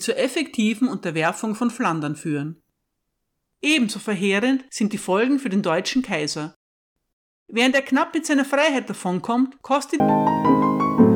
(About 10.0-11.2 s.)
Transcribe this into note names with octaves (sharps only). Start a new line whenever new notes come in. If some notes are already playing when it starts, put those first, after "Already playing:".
Already playing: D#3 G#3 C4 G5
A5
A#5
D#3 G#3 C4 B5
C6
C#6
A2 F#3 A3 C4